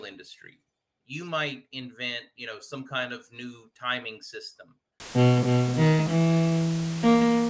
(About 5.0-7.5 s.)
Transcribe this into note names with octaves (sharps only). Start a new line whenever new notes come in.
B2
B2
D#3
E3
A#3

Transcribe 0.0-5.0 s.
industry, you might invent, you know, some kind of new timing system